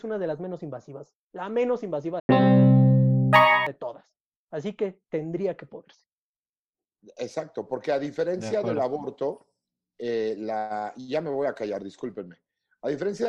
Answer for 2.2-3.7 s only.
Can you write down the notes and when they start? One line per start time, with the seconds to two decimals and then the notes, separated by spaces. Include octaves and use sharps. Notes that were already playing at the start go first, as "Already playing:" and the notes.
2.29 C3 G3 C4
3.33 D#5 G#5 A#5 B5 C#6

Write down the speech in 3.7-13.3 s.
de todas. Así que tendría que poderse. Exacto, porque a diferencia del aborto, eh, la, y ya me voy a callar, discúlpenme. A diferencia